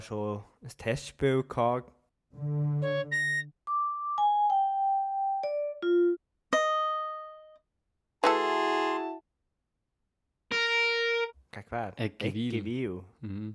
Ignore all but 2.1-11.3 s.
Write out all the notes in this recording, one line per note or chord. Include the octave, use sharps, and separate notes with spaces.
D3
C#5
A#6
D6
G#5
G5
D5
F4
D#5
E3 A3 E4 F#4 G#4 A4 A5 C6
A#4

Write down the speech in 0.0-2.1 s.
schon ein Testspiel gehabt.